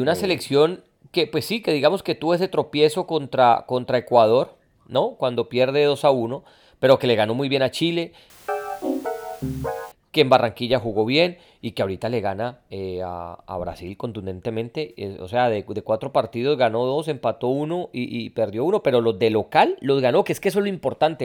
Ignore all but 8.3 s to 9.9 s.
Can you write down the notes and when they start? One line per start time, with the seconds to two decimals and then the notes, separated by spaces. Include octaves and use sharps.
8.48 G#4 D5 F#5 G5 E6
8.82 C4 C#4 D#4 F#4
9.05 A4 A#4 E5 F#5
9.42 D2 C3
9.64 A#4 C5 D#5 F#5 G#5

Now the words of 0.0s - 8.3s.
una selección que, pues sí, que digamos que tuvo ese tropiezo contra, contra Ecuador, ¿no? Cuando pierde 2 a 1, pero que le ganó muy bien a Chile,